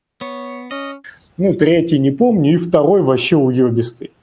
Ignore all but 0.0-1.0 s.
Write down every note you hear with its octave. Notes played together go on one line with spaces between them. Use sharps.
B3 C#5
C#4 D#5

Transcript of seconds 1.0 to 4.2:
ну, третий не помню, и второй вообще уебистый.